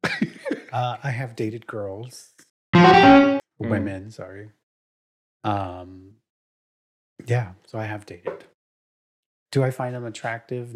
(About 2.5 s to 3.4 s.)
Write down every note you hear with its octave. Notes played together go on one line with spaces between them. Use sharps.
F3
F#4
G4
C#4